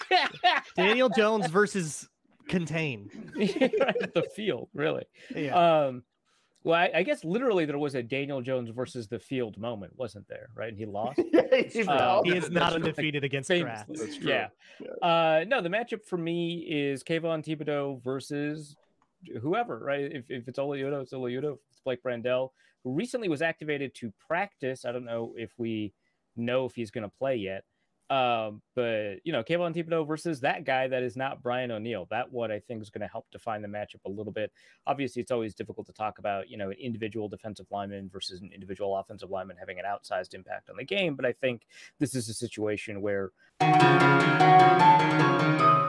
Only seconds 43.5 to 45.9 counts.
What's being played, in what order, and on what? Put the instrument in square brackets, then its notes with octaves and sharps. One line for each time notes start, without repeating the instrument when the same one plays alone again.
[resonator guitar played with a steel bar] D#3 [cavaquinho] F#4
[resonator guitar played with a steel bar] D#3
C#3 F3
[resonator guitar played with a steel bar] C#3 F3 [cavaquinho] F5
[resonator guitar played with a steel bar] D#3 F#3
[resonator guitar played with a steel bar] D#3 F#3 [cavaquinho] F#4
[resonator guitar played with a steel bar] C#3 F3
[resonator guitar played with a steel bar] D#3 F#3 [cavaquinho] A5
[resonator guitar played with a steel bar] D#3 F#3
D#3
[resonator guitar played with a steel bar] C#3 F3 [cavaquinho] C#5
[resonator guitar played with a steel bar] D#3
[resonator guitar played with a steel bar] C3 [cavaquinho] D#6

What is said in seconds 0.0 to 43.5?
Daniel Jones versus contain. the field, really. Yeah. Um, well, I, I guess literally there was a Daniel Jones versus the field moment, wasn't there? Right, and he lost. He Uh, he is not undefeated against grass. Famously. That's true. Yeah. Uh, no, the matchup for me is Kayvon Thibodeaux versus whoever, right? If, if it's Oli Udoh, it's Oli Udoh. If it's Blake Brandel, who recently was activated to practice. I don't know if we know if he's going to play yet. Um, but you know, Kayvon Thibodeaux versus that guy that is not Brian O'Neill. That what I think is going to help define the matchup a little bit. Obviously, it's always difficult to talk about, you know, an individual defensive lineman versus an individual offensive lineman having an outsized impact on the game. But I think this is a situation where